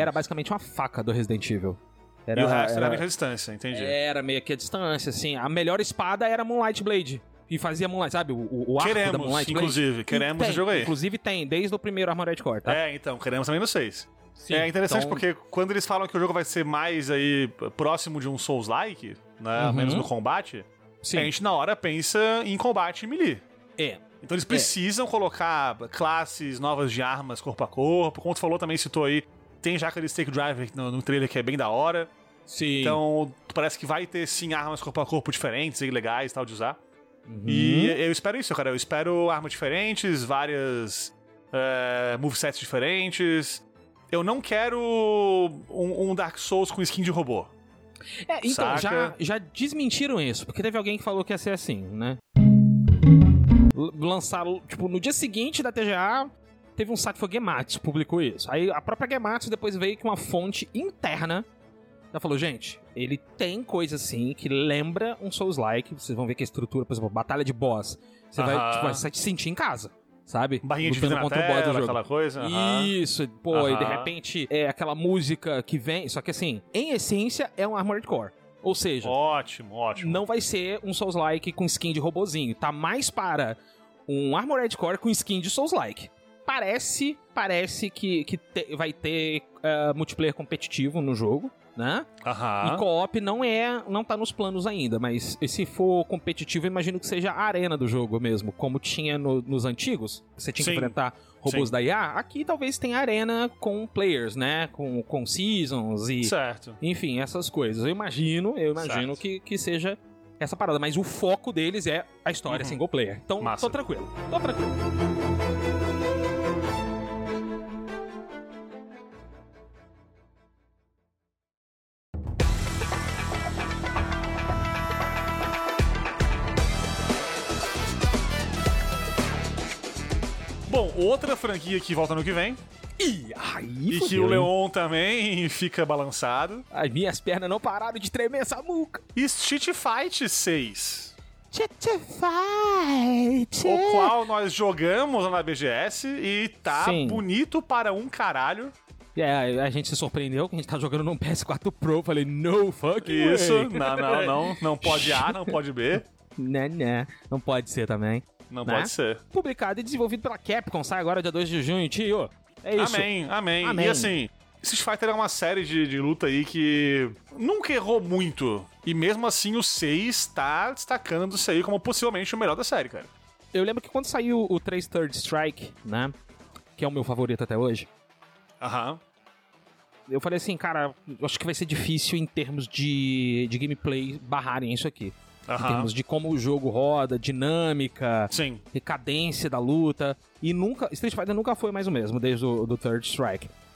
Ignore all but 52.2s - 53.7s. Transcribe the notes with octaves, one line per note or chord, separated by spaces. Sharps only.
C3 G#3
F2
D#3 C#4
E2 C3 F#3
D1 G1 C2 A#3